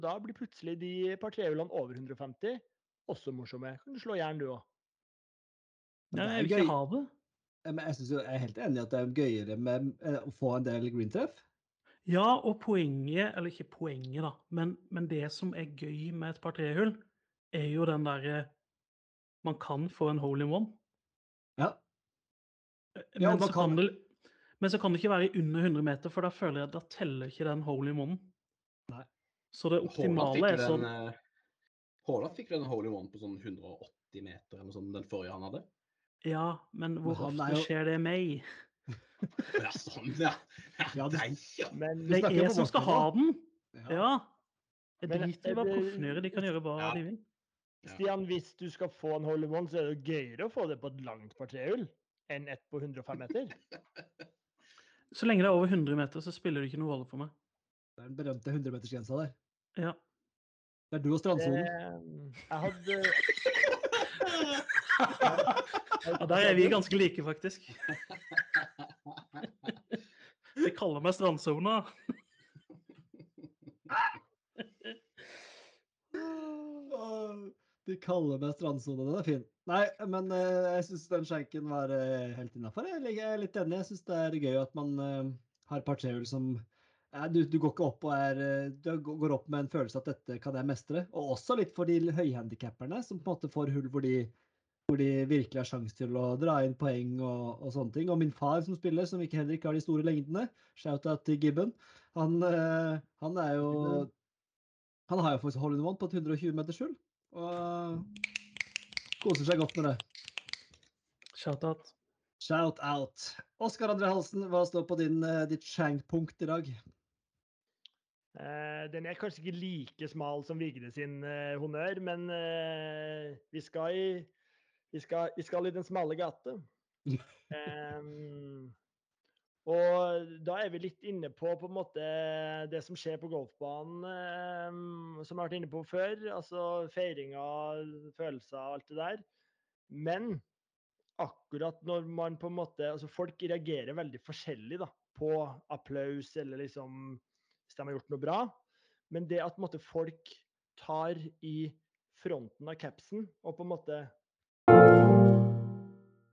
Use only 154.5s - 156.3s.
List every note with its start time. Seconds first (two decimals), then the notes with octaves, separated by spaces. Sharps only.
154.68 A#2 F3 F4 A4
154.99 A#2 G3